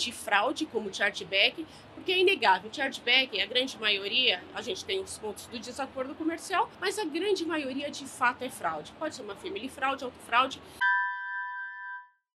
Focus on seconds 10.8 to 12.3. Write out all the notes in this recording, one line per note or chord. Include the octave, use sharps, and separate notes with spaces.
B5 G6 A6